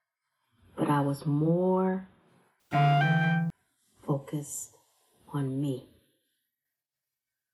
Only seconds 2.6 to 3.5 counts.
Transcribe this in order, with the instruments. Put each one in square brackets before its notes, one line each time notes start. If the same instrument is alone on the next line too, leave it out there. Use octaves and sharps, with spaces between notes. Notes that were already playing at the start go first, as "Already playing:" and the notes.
[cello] D3 [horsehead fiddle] F5
[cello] E3 [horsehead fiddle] G5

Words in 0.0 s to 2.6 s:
But I was more